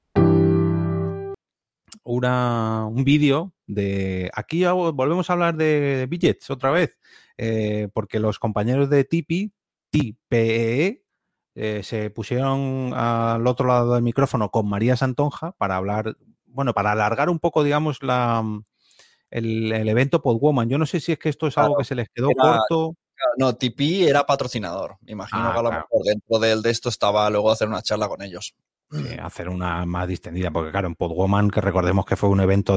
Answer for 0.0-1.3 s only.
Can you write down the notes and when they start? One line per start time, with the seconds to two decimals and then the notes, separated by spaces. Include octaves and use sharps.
0.16 G2 E3 G4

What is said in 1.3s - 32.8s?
una un vídeo de... Aquí volvemos a hablar de billets otra vez. Eh, porque los compañeros de Tipi, TPE, eh, se pusieron al otro lado del micrófono con María Santonja para hablar, bueno, para alargar un poco, digamos, la, el, evento Podwoman. Yo no sé si es que esto es algo que se les quedó corto. no, Tipi era patrocinador. Imagino ah, que a lo mejor dentro de, de esto estaba luego hacer una charla con ellos. Eh, hacer una más distendida, porque claro, en Podwoman, que recordemos que fue un evento